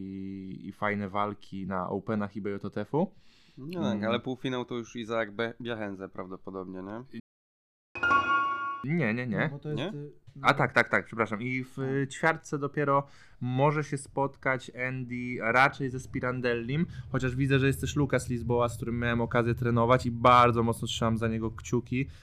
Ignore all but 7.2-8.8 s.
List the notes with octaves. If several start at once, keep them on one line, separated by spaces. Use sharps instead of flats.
D#7
F6
C#6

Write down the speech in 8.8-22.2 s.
Nie, nie, nie. No, bo to jest, Nie? y, A tak, tak, tak, przepraszam. I w y, ćwiartce dopiero może się spotkać Andy raczej ze Spirandellim, chociaż widzę, że jest też Lucas Lisboa, z którym miałem okazję trenować i bardzo mocno trzymam za niego kciuki,